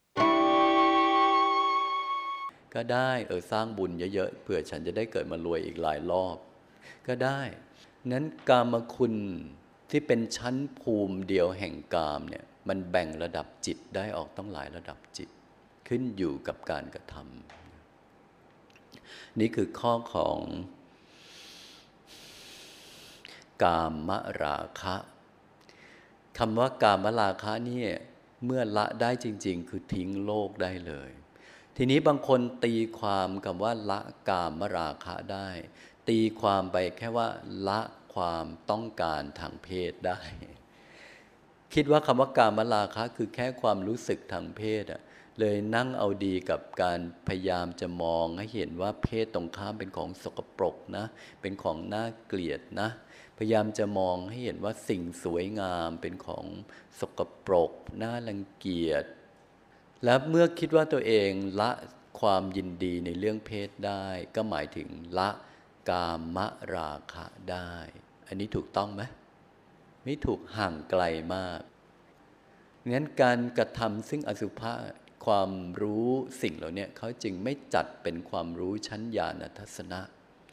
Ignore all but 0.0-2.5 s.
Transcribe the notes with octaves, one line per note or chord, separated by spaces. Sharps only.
D4 E4 G4 C#6